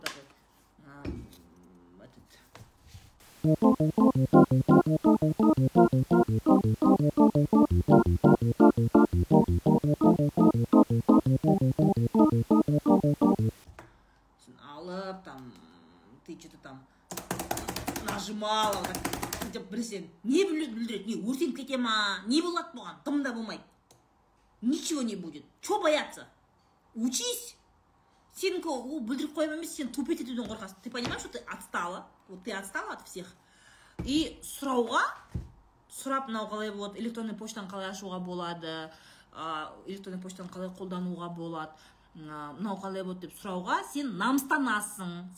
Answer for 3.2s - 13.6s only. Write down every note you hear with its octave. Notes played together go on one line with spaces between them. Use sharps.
D#3
A3 C4
D#3
A3 C4
C3
D#3 G3 C4 F4
C3
D#3 G3 C4 F4
D#3
A3 D#4
D#3
A3 D#4
C3
F3 A#3 F4
C3
F3 A#3 F4
A2
G3 C4 D#4
A2
G3 C4 D#4
D3
A3 D4
D3
A3 D4
F2
D3 G3 A#3 F4
F2
D3 G3 A#3 F4
A#2
A3 D4 F4
A#2
A3 D4 F4
F2
D#3 G3 A#3
F2
D#3 G3 A#3
D3
F3 A3 D#4
D3
F3 A3 D#4
A#2
A3 C4 D#4
A#2
A3 C4 D#4
C3
D#3 G3
C3
D#3 G3
A#2
A3 D#4
A#2
A3 D#4
D3
G3 A#3 D4
D3
G3 A#3 D4
A2